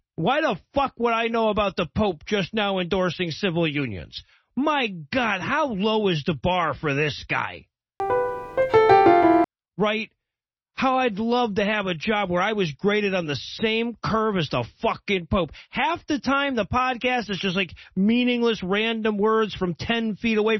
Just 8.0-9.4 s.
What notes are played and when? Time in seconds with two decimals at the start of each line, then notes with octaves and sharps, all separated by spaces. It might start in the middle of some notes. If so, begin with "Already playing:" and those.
Already playing: G4
8.10 B4
8.57 C5
8.74 A4
8.89 G4
9.06 F4
9.22 E4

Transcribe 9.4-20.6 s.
Right? How I'd love to have a job where I was graded on the same curve as the fucking Pope. Half the time the podcast is just like meaningless random words from 10 feet away